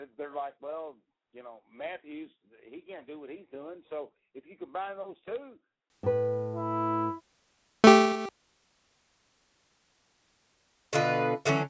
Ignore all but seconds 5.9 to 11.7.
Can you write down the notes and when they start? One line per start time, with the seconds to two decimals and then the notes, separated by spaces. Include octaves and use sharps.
6.03 A2 B4
6.56 E4
7.84 A3 G4
10.93 B2 D3 F4 B4
11.45 D3 E3 F#3 C#4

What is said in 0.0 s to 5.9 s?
they're like, well, you know, Mathews, he can't do what he's doing. So if you combine those two,